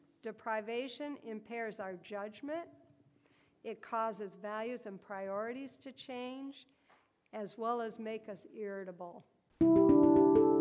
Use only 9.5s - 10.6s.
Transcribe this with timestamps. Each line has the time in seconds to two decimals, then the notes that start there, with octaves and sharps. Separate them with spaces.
9.61 C3 G3 E4
9.76 G4
9.89 D4
10.03 E4
10.16 G4
10.35 A4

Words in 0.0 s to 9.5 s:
deprivation impairs our judgment, it causes values and priorities to change, as well as make us irritable.